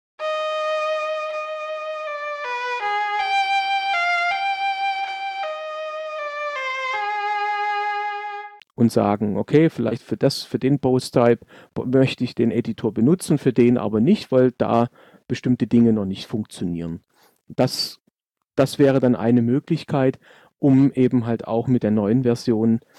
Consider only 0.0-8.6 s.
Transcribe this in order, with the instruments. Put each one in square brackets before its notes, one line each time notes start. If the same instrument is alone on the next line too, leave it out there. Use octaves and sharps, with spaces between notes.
[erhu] D#5
D#5
D5
B4
G#4
G5
F5
G5
G5
D#5
D5
C5
G#4